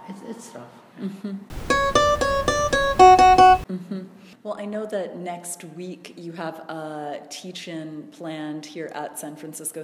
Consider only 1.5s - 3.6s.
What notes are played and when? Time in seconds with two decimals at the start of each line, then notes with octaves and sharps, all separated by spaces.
1.70 C#5
1.95 D5
2.21 C#5
2.48 D5
2.73 C#5
2.99 F#4
3.19 F#4
3.38 F#4